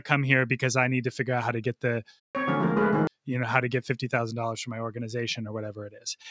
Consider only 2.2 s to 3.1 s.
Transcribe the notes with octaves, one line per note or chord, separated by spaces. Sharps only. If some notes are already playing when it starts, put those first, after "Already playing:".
C4 C#5
D3 F#3 A3 C#4
F3 G#3 A#3 F4 A4 A#4
G#3 A3 F4 G#4 B4
D#3 E3 C#4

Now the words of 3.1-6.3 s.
you know, how to get fifty thousand dollars from my organization or whatever it is,